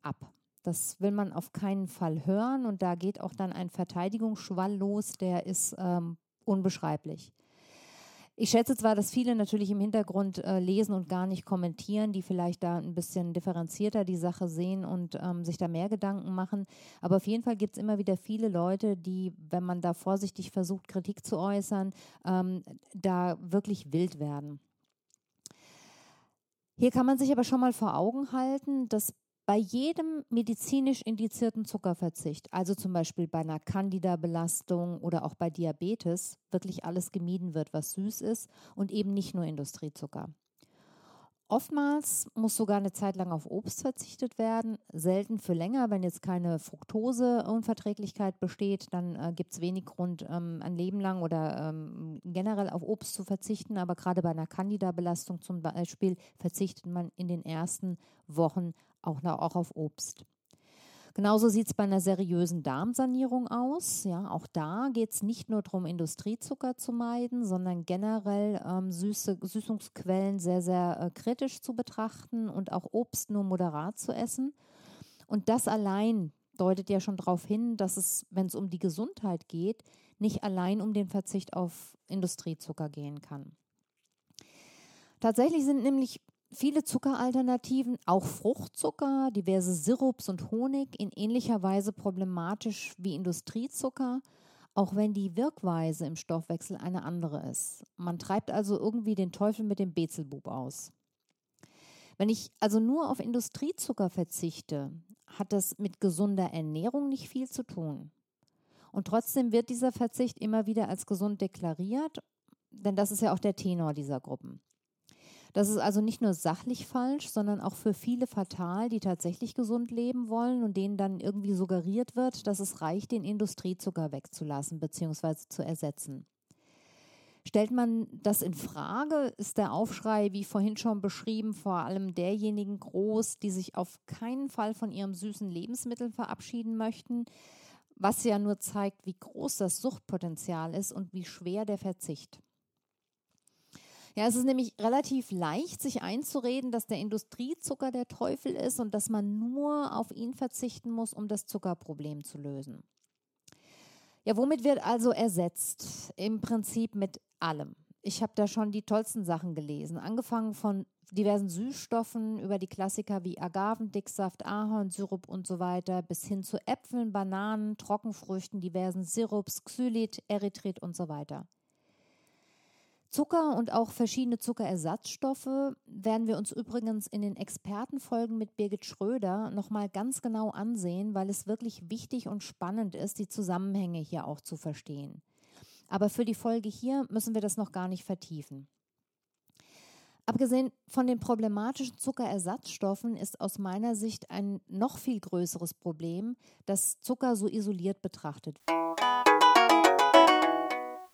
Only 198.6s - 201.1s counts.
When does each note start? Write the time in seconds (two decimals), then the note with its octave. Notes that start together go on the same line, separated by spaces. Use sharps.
198.68 E3
198.98 G#3 B3
199.26 D#3 G#4 B4
199.41 G#4 B4
199.55 A#3 F#4 A#4
199.69 E4 G#4
199.84 C#3 F#4 A#4
199.99 G#4 B4
200.14 F#3 B3 C#4 E4
200.27 D#4 F#4
200.42 E3
200.70 B3